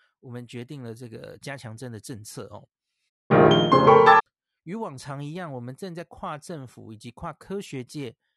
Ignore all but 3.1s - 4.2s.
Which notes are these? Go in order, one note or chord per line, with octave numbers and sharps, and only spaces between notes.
F1 A#1 D#3 F4
G7
F1 C#3 C5 C6
A4 A#4 G5 B5 C#6
G5 A5 D6 E6 G#6 A6